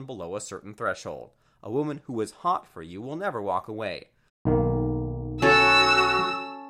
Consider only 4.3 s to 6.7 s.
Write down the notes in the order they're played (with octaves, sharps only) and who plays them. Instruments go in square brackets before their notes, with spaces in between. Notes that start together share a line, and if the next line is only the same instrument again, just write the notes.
[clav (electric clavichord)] B1 D#3 A#3
[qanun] C#4 A4 [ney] F#4 [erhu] E6